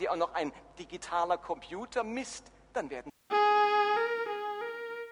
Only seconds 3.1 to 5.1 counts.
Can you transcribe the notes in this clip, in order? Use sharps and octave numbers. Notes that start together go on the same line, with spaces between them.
G#4
A#4
G#4
A#4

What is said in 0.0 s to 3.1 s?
die auch noch ein digitaler Computer misst, dann werden